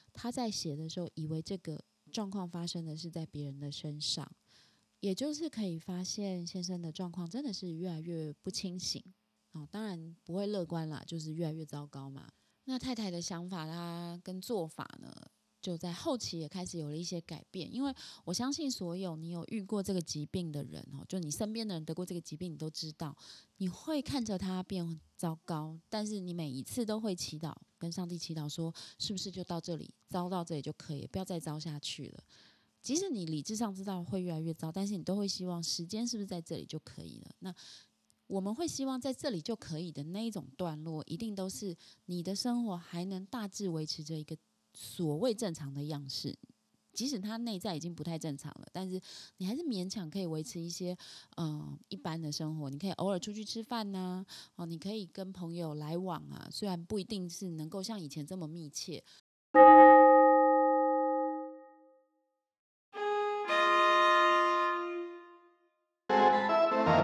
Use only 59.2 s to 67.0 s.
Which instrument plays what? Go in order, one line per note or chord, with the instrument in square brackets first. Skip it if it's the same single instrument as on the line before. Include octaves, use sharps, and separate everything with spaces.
[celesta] D#4 C5 G#5 D#6 A#6
[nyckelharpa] G#4
F4 D#5
[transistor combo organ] G#3 C4 F#4 G#4 A4
A5 B5
E4 E5
A3 C4
F2 D#3 E3 A#3 A#4 F5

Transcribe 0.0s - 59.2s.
他在写的时候，以为这个状况发生的是在别人的身上。也就是可以发现，先生的状况真的是越来越不清醒哦，当然不会乐观啦，就是越来越糟糕嘛。那太太的想法，她跟做法呢，就在后期也开始有了一些改变。因为我相信，所有你有遇过这个疾病的人哦，就你身边的人得过这个疾病，你都知道，你会看着他变糟糕，但是你每一次都会祈祷，跟上帝祈祷说，是不是就到这里，糟到这里就可以，不要再糟下去了。即使你理智上知道会越来越糟，但是你都会希望时间是不是在这里就可以了？那我们会希望在这里就可以的那一种段落，一定都是你的生活还能大致维持着一个所谓正常的样式。即使他内在已经不太正常了，但是你还是勉强可以维持一些嗯一般的生活。你可以偶尔出去吃饭呐，哦，你可以跟朋友来往啊，虽然不一定是能够像以前这么密切，